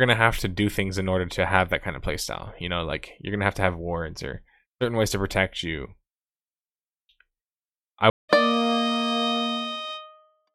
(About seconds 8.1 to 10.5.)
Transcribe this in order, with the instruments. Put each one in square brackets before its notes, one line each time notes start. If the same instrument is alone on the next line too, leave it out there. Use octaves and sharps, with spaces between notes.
[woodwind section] A#3 [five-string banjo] D5 [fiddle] D#5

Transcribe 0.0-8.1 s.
gonna have to do things in order to have that kind of playstyle. You know, like you're gonna have to have wards or certain ways to protect you. I